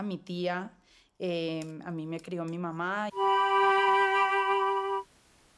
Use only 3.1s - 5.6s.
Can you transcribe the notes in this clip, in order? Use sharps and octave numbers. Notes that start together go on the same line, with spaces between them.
G4 B5